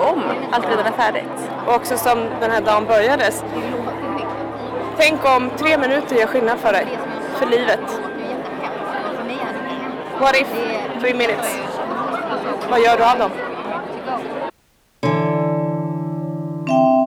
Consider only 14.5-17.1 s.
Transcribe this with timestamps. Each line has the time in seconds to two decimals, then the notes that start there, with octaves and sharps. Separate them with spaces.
15.03 D3 E3 C#5
16.67 C4 E5 G5